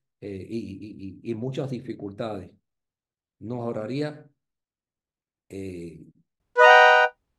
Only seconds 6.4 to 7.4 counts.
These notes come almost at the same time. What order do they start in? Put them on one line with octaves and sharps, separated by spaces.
B4 D#5 A#5 F#5 G5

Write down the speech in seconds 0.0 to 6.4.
eh, y, y, muchas dificultades. Nos ahorraría eh,